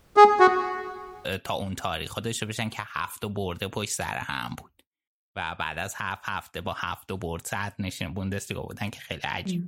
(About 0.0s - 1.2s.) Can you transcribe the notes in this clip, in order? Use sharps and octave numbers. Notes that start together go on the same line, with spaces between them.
G#4
F#4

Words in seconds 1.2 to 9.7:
تا اون تاریخ داشته بشن که هفت برده پشت سر هم بود. و بعد از هفت هفته با هفت برد صد نشین بوندسلیگا بودن که خیلی عجیب